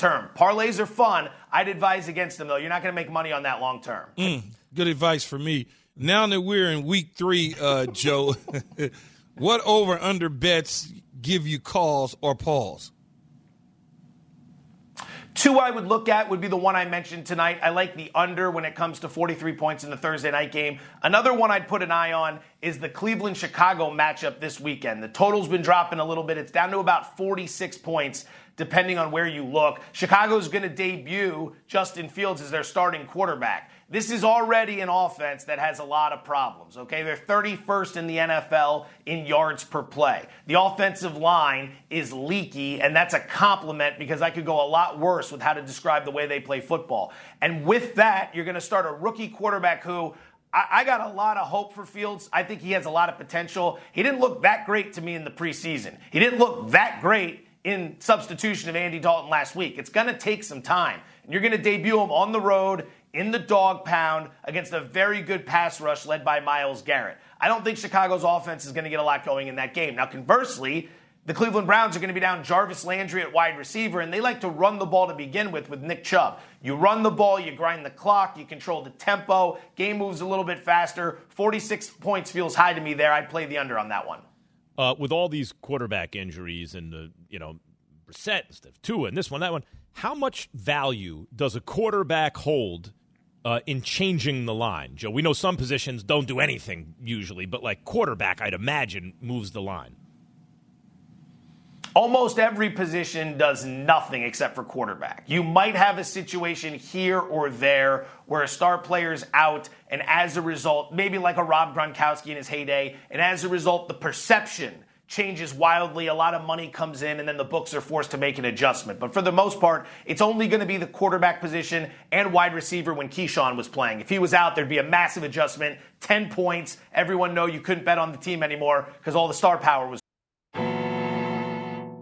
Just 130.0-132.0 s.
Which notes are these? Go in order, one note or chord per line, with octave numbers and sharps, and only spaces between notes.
A#2 E3 F#3 B3 A4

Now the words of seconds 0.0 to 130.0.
term. Parlays are fun. I'd advise against them though. You're not going to make money on that long term. Mm, good advice for me. Now that we're in week three, uh, Joe, what over under bets give you cause or pause? Two I would look at would be the one I mentioned tonight. I like the under when it comes to 43 points in the Thursday night game. Another one I'd put an eye on is the Cleveland Chicago matchup this weekend. The total's been dropping a little bit. It's down to about 46 points depending on where you look. Chicago's going to debut Justin Fields as their starting quarterback. This is already an offense that has a lot of problems, okay? They're 31st in the NFL in yards per play. The offensive line is leaky, and that's a compliment because I could go a lot worse with how to describe the way they play football. And with that, you're going to start a rookie quarterback who I, got a lot of hope for Fields. I think he has a lot of potential. He didn't look that great to me in the preseason. He didn't look that great in substitution of Andy Dalton last week. It's going to take some time. And you're going to debut him on the road in the dog pound against a very good pass rush led by Myles Garrett. I don't think Chicago's offense is going to get a lot going in that game. Now, conversely, the Cleveland Browns are going to be down Jarvis Landry at wide receiver, and they like to run the ball to begin with with Nick Chubb. You run the ball, you grind the clock, you control the tempo, game moves a little bit faster. 46 points feels high to me there. I'd play the under on that one. Uh, with all these quarterback injuries and the, you know, Brissett and stuff, Tua and this one, that one, how much value does a quarterback hold uh, in changing the line, Joe? We know some positions don't do anything usually, but like quarterback, I'd imagine moves the line. Almost every position does nothing except for quarterback. You might have a situation here or there where a star player's out, and as a result, maybe like a Rob Gronkowski in his heyday, and as a result, the perception changes wildly. A lot of money comes in, and then the books are forced to make an adjustment. But for the most part, it's only going to be the quarterback position and wide receiver when Keyshawn was playing. If he was out, there'd be a massive adjustment 10 points. Everyone know you couldn't bet on the team anymore because all the star power was